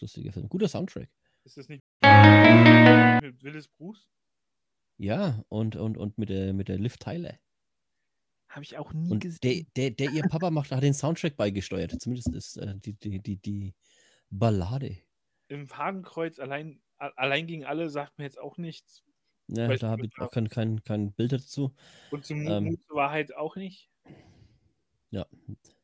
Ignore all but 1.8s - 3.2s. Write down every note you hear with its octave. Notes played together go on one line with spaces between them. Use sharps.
G#2 C#4
D#4
A#2 E4
D#4
B3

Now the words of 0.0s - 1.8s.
lustiger Film. Guter Soundtrack. Ist das nicht